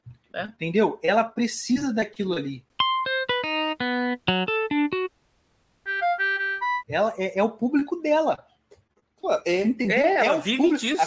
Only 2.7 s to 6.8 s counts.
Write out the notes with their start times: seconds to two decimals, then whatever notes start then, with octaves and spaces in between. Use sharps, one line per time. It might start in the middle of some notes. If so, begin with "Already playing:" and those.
2.80 C6
3.06 C5
3.29 B4
3.44 D#4
3.80 B3
4.28 F#3
4.48 A4
4.71 D4
4.93 F#4
5.86 G4
6.01 F5
6.19 G4
6.38 G4
6.61 B5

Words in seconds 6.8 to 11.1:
Ela é, é o público dela. Pô, é, Entendeu? É, ela o vive público- disso.